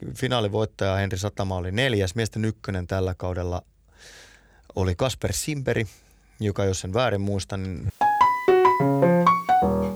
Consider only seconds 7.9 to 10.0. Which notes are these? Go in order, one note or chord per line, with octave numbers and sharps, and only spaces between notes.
G#5
B5
F#4
B5
C#3
F3
C#6
F#5
D#1